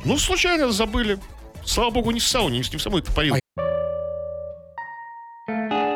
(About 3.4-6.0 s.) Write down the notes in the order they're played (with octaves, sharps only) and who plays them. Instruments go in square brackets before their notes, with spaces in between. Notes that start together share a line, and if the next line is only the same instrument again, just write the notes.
[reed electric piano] E2 C#5 D5
A#5
[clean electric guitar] A3 [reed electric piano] A4 F5
[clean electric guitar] D4 G#4 [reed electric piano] F#5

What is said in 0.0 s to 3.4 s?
Ну, случайно забыли. Слава богу, не в сауне, не в самой А парилке.